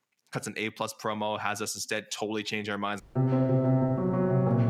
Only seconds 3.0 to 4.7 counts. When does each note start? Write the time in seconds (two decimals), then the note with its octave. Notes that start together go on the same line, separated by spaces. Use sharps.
3.15 C3
3.32 C4
3.49 C3
3.64 C3
3.82 C3
3.97 F#3
4.13 F#3
4.30 C3
4.46 A#2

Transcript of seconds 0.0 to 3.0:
cuts an A plus promo, has us instead totally change our minds.